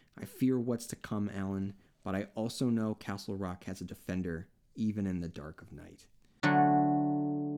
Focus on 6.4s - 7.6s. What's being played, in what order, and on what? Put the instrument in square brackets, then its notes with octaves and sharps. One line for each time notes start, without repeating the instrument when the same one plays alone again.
[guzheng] D3 F#3 A3